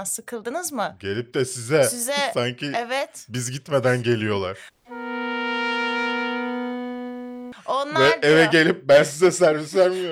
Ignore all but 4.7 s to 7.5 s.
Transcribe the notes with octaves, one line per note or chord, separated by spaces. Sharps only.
B3 A#4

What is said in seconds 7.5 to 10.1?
Onlar Ve diyor, eve gelip ben size servis vermiyorum.